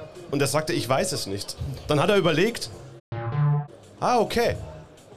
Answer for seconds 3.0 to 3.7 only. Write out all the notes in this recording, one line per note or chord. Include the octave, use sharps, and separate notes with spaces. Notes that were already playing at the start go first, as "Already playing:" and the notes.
A#2
D3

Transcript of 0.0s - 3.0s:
Und er sagte, ich weiß es nicht. Dann hat er überlegt,